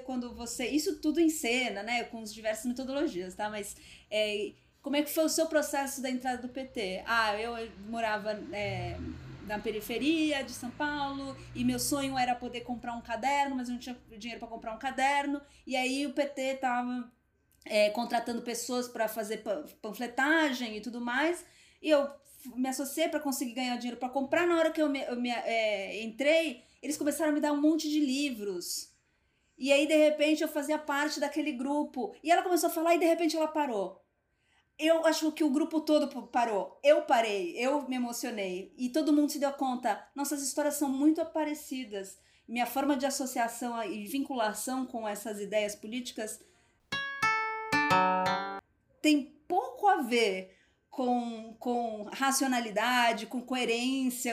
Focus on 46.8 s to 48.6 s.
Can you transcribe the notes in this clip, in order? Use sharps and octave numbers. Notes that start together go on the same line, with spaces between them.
C#5
A4
D4
F#3
G3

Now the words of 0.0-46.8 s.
quando você. Isso tudo em cena, né? Com as diversas metodologias, tá? Mas é, como é que foi o seu processo da entrada do PT? Ah, eu morava é, na periferia de São Paulo e meu sonho era poder comprar um caderno, mas eu não tinha dinheiro para comprar um caderno. E aí o PT tava é, contratando pessoas para fazer panfletagem e tudo mais. E eu me associei para conseguir ganhar dinheiro para comprar. Na hora que eu, me, eu me, é, entrei, eles começaram a me dar um monte de livros. E aí, de repente, eu fazia parte daquele grupo. E ela começou a falar e de repente ela parou. Eu acho que o grupo todo parou. Eu parei, eu me emocionei. E todo mundo se deu conta. Nossas histórias são muito parecidas. Minha forma de associação e vinculação com essas ideias políticas